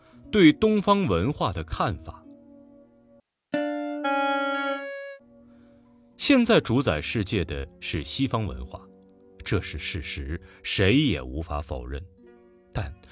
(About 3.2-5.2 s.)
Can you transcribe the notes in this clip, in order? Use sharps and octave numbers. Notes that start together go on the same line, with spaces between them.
D4 F5
C#4 G#5
C#5